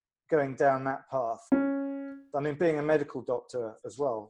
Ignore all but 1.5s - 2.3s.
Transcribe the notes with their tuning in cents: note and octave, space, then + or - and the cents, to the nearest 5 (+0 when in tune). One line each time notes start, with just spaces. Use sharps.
C#4 -5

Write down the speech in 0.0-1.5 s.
going down that path.